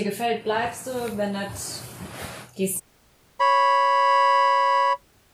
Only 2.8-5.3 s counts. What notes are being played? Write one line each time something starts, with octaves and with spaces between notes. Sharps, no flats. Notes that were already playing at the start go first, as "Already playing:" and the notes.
C#5 B5